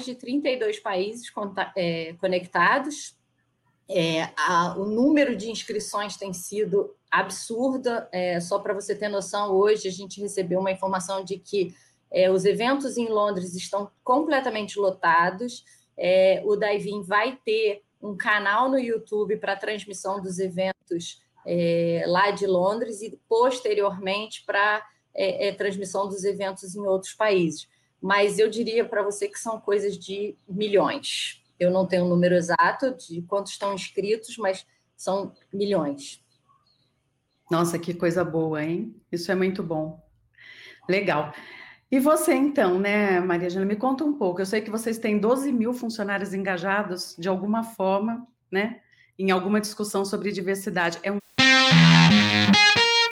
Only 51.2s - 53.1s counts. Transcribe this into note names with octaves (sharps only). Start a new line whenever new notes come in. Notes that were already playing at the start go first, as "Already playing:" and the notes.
C4
E2
G#2
G#4
A#4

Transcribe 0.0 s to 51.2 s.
de 32 países é, conectados. É, a, o número de inscrições tem sido absurdo. É, só para você ter noção, hoje a gente recebeu uma informação de que é, os eventos em Londres estão completamente lotados. É, o Daivin vai ter um canal no YouTube para transmissão dos eventos lá de Londres e posteriormente para é, é, transmissão dos eventos em outros países. Mas eu diria para você que são coisas de milhões. Eu não tenho o um número exato de quantos estão inscritos, mas são milhões. Nossa, que coisa boa, hein? Isso é muito bom. Legal. E você, então, né, Maria Jana, me conta um pouco. Eu sei que vocês têm 12 mil funcionários engajados, de alguma forma, né, em alguma discussão sobre diversidade. É um